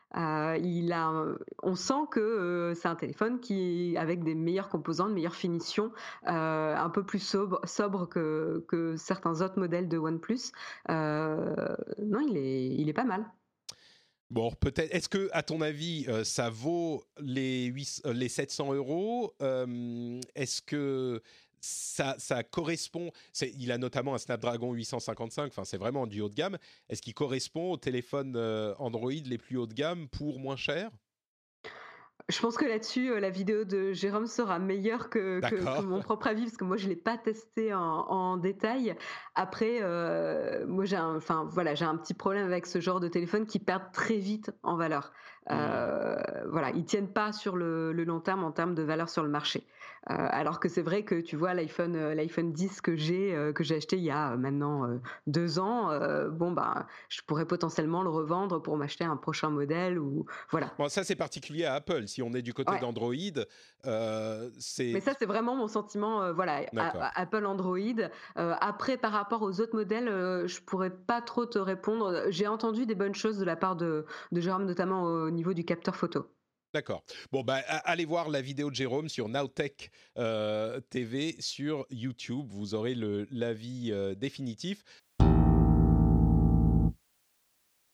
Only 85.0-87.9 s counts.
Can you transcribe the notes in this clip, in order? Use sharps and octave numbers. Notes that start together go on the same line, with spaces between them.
A1 D#2